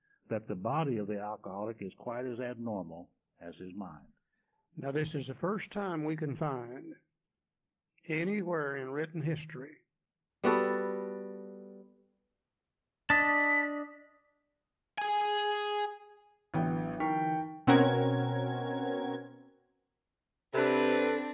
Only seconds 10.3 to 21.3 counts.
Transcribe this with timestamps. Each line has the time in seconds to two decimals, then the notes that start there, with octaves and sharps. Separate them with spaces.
10.44 G3 B3 F#4 A4
13.10 D4 D#5 A5 B6
14.98 G#4 G#5
16.54 A1 D3 E3 F#3 B3 G5
17.00 D#4 A#4 G5 C#6 B6
17.67 B2 C4 C#4 F#4 A#4 G#6
20.54 C3 C4 D4 A4 B4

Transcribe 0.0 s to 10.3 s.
that the body of the alcoholic is quite as abnormal as his mind. Now, this is the first time we can find anywhere in written history